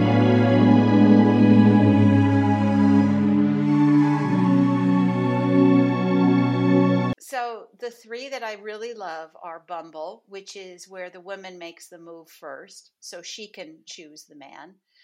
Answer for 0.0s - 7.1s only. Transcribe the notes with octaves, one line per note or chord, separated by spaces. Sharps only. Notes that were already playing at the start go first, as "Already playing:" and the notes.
Already playing: A2 F#3 B3 D4 C#5 F5 G#5 B5
A2 G#3 B3 D4
G#2 G#3 C#4 G#5 B5
D3 G#3 D4
A5 C#6
G#5 B5
B2 F#3 C#4 A5 C#6